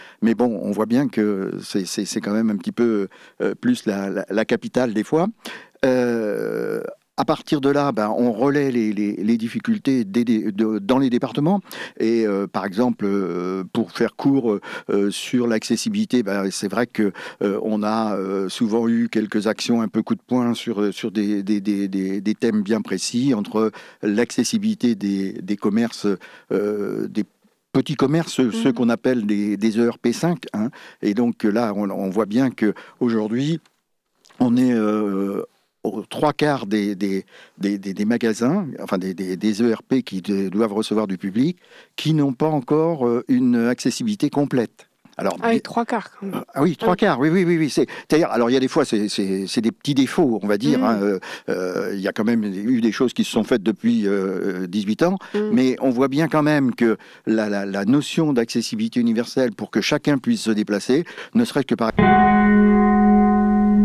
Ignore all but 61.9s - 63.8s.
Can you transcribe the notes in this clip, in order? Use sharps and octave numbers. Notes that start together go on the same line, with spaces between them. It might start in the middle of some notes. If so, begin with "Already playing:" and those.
G#3 F#4